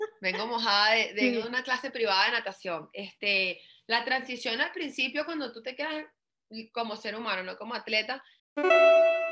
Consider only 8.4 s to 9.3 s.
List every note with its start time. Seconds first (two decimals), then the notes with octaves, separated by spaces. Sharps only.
8.57 D4
8.63 F#4
8.70 E5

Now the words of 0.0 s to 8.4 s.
vengo mojada de, de una clase privada de natación. Este, la transición al principio, cuando tú te quedas como ser humano, no como atleta,